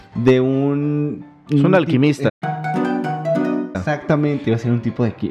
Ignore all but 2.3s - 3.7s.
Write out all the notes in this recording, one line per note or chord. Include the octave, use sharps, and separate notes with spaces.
D#3 F#5
F#5
F#3 B3 D4
G5
D#3 F#5
E5
F#3 B3 D4
D#5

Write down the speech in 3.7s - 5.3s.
Exactamente, iba a ser un tipo de,